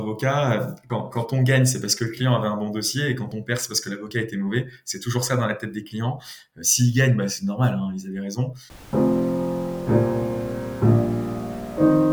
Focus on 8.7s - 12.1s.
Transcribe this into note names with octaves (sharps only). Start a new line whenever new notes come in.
F1 F2 C3 F3 C4
C2 A#2 G3 C4
A#1 A#2 G3
F2 D#3 C4 D#4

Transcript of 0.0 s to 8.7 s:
avocats. Quand, quand on gagne, c'est parce que le client avait un bon dossier, et quand on perd, c'est parce que l'avocat était mauvais. C'est toujours ça dans la tête des clients. Euh, s'ils gagnent, bah, c'est normal, hein, ils avaient raison.